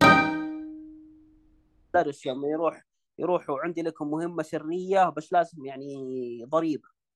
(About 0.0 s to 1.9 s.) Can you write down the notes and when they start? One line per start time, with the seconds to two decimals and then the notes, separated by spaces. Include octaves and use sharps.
0.01 D#4 G5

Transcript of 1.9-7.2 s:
لارس يوم يروح يروحوا عندي لكم مهمة سرية بس لازم يعني ضريبة.